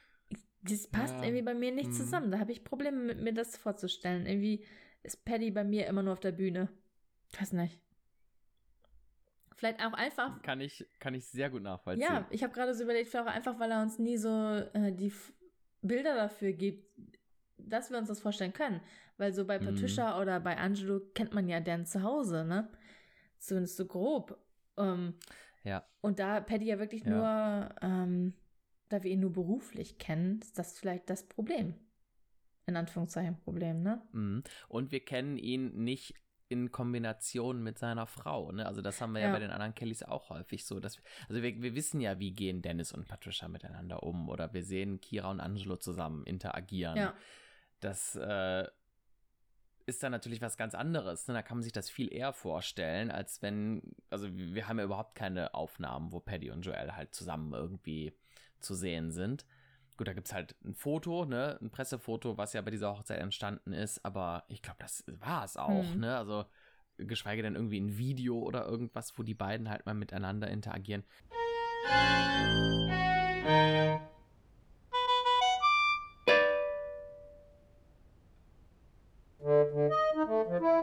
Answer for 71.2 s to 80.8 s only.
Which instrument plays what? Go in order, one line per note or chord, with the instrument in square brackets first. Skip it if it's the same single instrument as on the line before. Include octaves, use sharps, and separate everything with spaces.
[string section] A#4
A#1 C#4 C5 G#5 F#6 A6
A1 G6
F#4
D#3 D#4 G5
[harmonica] B4
B4
B4
F#5
D6
[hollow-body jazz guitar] B4 D5
[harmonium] D3
D3
D#5
D#4
A3
F3
E4